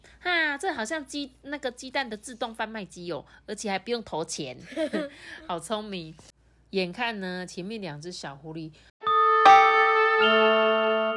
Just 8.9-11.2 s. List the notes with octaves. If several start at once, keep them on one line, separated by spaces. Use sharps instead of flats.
A4 D#6
G4 E6 C#7
A3 F6 F7 G7